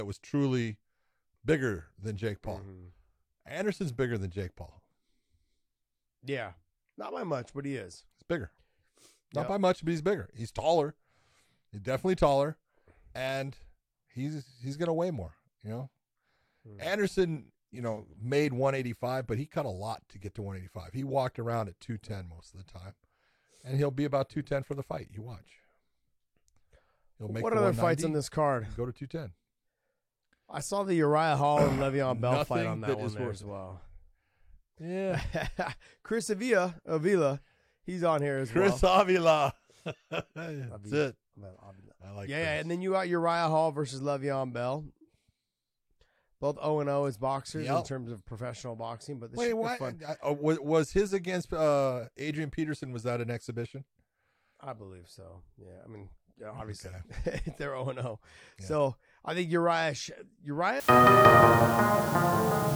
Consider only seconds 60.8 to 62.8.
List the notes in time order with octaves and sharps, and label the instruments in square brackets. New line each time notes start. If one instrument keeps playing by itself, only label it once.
[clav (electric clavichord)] B2 D#5
G3 D#5
A#2 D#5
A#2
A#2
G#3
A#2
F3
A2
G#3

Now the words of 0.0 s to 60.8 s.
that was truly bigger than Jake Paul. Mm-hmm. Anderson's bigger than Jake Paul. Yeah. Not by much, but he is. He's bigger. Not Yep. by much, but he's bigger. He's taller. He's definitely taller, and he's he's gonna weigh more. You know, Hmm. Anderson, you know, made 185, but he cut a lot to get to 185. He walked around at 210 most of the time, and he'll be about 210 for the fight. You watch. He'll make what other fights 190, on this card? Go to 210. I saw the Uriah Hall and Le'Veon Bell fight on that, that one there as well. Yeah, Chris Avila, Avila, he's on here as Chris well. Chris Avila. That's it. I like. yeah, yeah, Chris. and then you got Uriah Hall versus Le'Veon Bell. Both O and O as boxers in terms of professional boxing, but this Wait, what? fun. Uh, was, was his against uh, Adrian Peterson? Was that an exhibition? I believe so. Yeah, I mean, obviously Okay. they're O and O. So I think Uriah, Uriah,